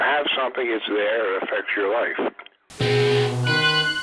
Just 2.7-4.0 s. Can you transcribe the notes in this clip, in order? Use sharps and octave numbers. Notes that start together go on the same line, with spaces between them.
B2 B3 C4 G#4
D#3 B4 C6 F#6